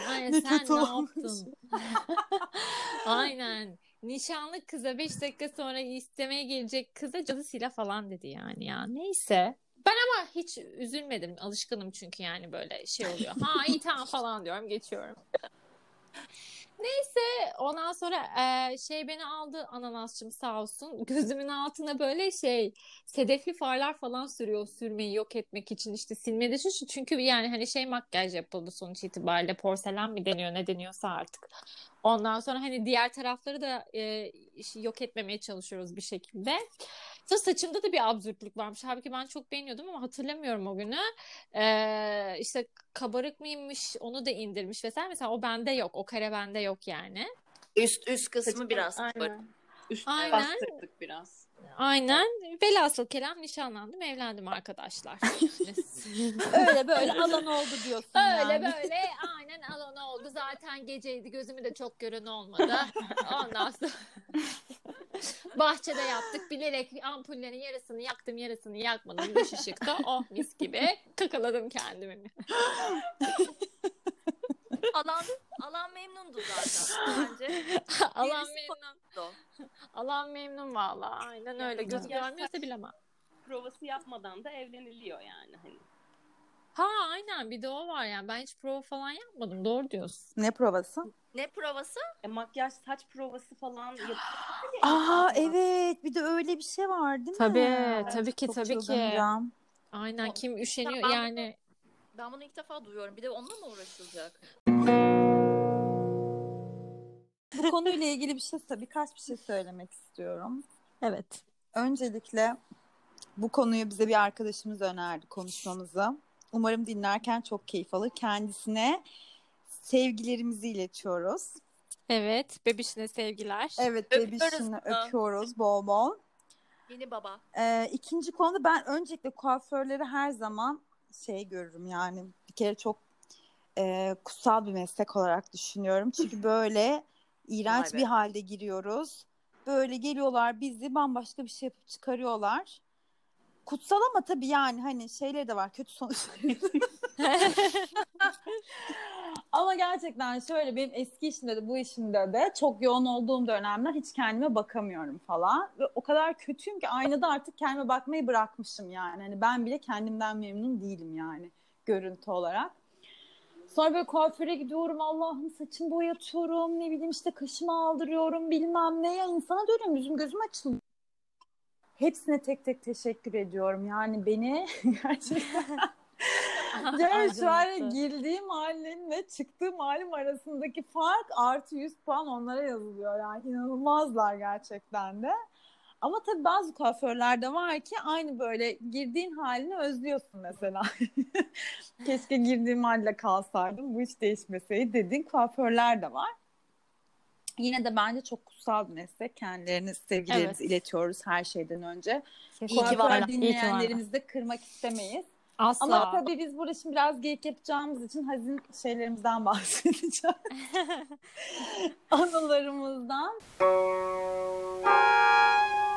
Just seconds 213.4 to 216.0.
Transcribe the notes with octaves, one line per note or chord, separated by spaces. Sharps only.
F#3 C#6
G4 A#4 C5 G#5